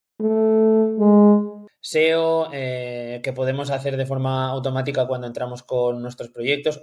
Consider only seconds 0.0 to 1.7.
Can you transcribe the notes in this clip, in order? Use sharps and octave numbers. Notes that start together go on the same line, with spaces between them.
A3
G#3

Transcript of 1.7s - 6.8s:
SEO eh, que podemos hacer de forma automática cuando entramos con nuestros proyectos.